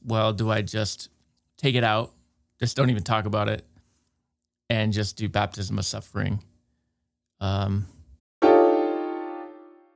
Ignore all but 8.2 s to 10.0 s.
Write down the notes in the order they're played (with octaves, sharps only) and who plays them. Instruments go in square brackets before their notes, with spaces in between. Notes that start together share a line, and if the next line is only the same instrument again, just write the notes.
[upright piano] D4 D#4 F4 G4 A4 C#5